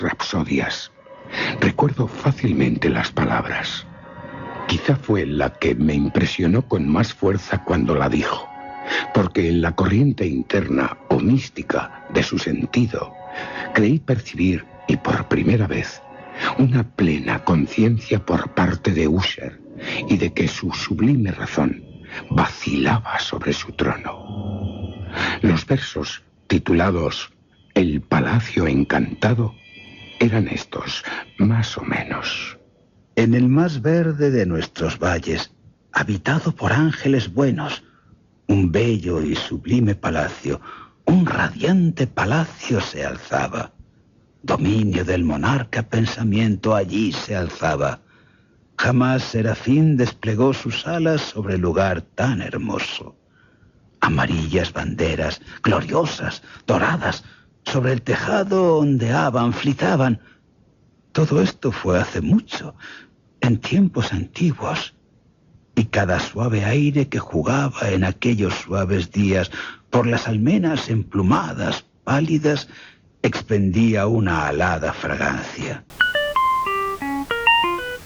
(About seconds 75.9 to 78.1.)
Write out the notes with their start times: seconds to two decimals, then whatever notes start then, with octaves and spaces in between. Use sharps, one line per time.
76.01 F#6
76.15 D5
76.36 C6
76.66 G4
77.02 C#4
77.31 A#4
77.47 A#5
77.64 F4
77.78 B4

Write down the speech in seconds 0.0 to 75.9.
rapsodias Recuerdo fácilmente las palabras. Quizá fue la que me impresionó con más fuerza cuando la dijo, porque en la corriente interna o mística de su sentido creí percibir, y por primera vez, una plena conciencia por parte de Usher y de que su sublime razón vacilaba sobre su trono. Los versos titulados El Palacio Encantado eran estos, más o menos. En el más verde de nuestros valles, habitado por ángeles buenos, un bello y sublime palacio, un radiante palacio se alzaba. Dominio del monarca pensamiento allí se alzaba. Jamás Serafín desplegó sus alas sobre lugar tan hermoso. Amarillas banderas, gloriosas, doradas, sobre el tejado ondeaban, flitaban. Todo esto fue hace mucho, en tiempos antiguos. Y cada suave aire que jugaba en aquellos suaves días por las almenas emplumadas, pálidas, expendía una alada fragancia.